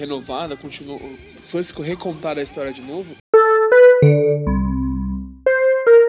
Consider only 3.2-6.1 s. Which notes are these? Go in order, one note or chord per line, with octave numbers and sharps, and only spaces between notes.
A4
B4
D3
C2
C5
A#4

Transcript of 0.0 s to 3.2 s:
renovada, continuou. Foi se recontar a história de novo.